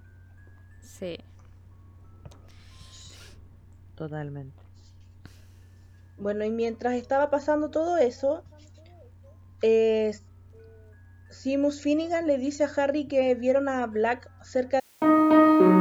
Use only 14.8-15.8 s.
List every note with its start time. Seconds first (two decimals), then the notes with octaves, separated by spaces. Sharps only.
15.02 D#4
15.31 D#4
15.60 F#3